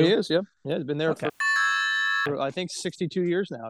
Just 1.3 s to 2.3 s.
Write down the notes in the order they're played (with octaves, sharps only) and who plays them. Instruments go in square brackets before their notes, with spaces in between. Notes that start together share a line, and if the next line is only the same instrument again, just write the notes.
[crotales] C#6 A6
E6 G6 G#6